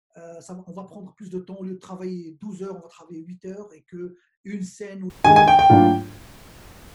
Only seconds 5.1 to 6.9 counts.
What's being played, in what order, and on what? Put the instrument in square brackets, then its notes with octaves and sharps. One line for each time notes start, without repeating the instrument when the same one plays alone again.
[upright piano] G2 D#3 G#3 [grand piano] G#5
[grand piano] G#5
G5
G5
[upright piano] A2 F#3 A#3 D4 F4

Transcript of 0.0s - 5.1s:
euh, ça, on va prendre plus de temps. Au lieu de travailler 12 heures, on va travailler 8 heures et qu'une scène, au